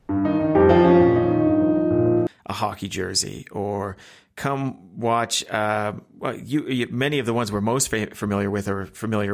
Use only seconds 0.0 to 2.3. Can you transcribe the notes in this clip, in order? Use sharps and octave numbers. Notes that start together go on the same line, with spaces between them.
G2
D#3 D#4
D#3
F2 G3 G4
F3 F4
F3 C#4
A#2 C#4
D#3 D#4
D#3
G2
F3
F3
A#2
F3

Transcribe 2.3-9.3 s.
a hockey jersey, or come watch. Uh, well, you, you, many of the ones we're most fa- familiar with are familiar